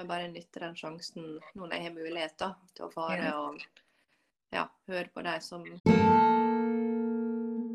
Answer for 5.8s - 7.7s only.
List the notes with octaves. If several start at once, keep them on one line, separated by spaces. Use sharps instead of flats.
A#3 A4